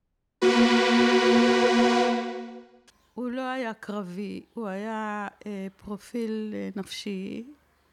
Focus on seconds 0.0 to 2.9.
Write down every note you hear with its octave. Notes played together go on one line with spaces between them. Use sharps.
A#3 F#4 B4